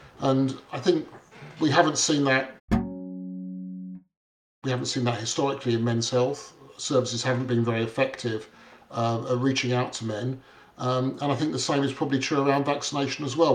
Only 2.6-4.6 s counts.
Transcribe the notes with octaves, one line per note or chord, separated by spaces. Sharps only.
F#3 C#4